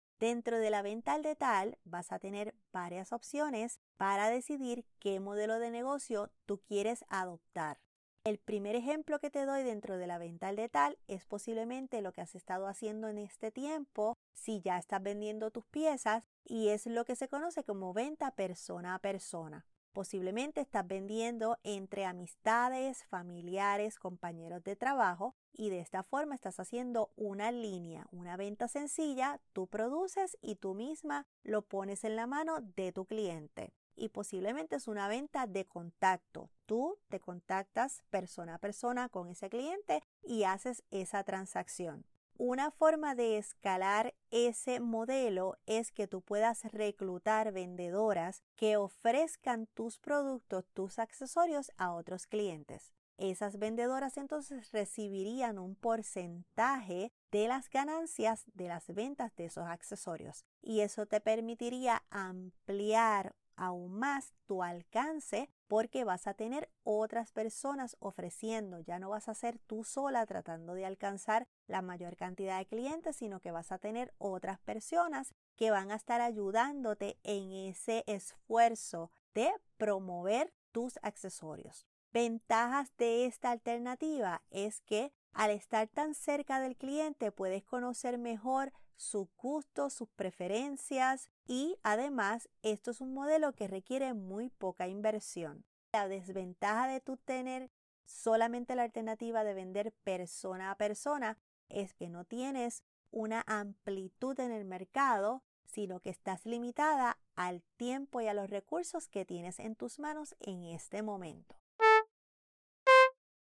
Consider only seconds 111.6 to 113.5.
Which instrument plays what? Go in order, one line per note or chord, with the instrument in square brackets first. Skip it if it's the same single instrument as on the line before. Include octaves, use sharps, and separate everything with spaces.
[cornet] A4
C5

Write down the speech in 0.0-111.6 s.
Dentro de la venta al detal vas a tener varias opciones para decidir qué modelo de negocio tú quieres adoptar. El primer ejemplo que te doy dentro de la venta al detal es posiblemente lo que has estado haciendo en este tiempo si ya estás vendiendo tus piezas y es lo que se conoce como venta persona a persona. Posiblemente estás vendiendo entre amistades, familiares, compañeros de trabajo y de esta forma estás haciendo una línea, una venta sencilla, tú produces y tú misma lo pones en la mano de tu cliente y posiblemente es una venta de contacto. Tú te contactas persona a persona con ese cliente y haces esa transacción. Una forma de escalar ese modelo es que tú puedas reclutar vendedoras que ofrezcan tus productos, tus accesorios a otros clientes. Esas vendedoras entonces recibirían un porcentaje de las ganancias de las ventas de esos accesorios y eso te permitiría ampliar aún más tu alcance porque vas a tener otras personas ofreciendo, ya no vas a ser tú sola tratando de alcanzar la mayor cantidad de clientes, sino que vas a tener otras personas que van a estar ayudándote en ese esfuerzo de promover tus accesorios. Ventajas de esta alternativa es que al estar tan cerca del cliente puedes conocer mejor sus gustos, sus preferencias y además esto es un modelo que requiere muy poca inversión. La desventaja de tu tener solamente la alternativa de vender persona a persona es que no tienes una amplitud en el mercado, sino que estás limitada al tiempo y a los recursos que tienes en tus manos en este momento.